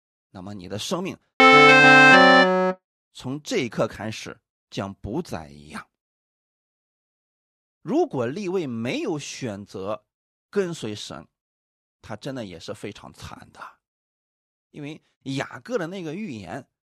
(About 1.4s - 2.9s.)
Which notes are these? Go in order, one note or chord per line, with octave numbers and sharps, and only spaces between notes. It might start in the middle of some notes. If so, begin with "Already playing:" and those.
Already playing: C4 A4
D3
C5
C4
F#3 D5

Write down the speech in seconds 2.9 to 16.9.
从这一刻开始将不再一样。如果立位没有选择跟随神，他真的也是非常惨的，因为雅各的那个预言